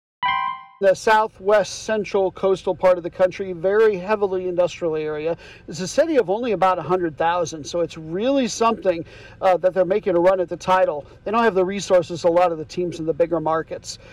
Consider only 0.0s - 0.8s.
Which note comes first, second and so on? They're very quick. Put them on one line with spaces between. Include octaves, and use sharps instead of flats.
B5 G5 C6